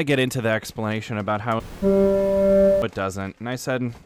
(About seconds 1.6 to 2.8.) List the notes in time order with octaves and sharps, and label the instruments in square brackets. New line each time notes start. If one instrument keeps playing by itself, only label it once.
[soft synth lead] G3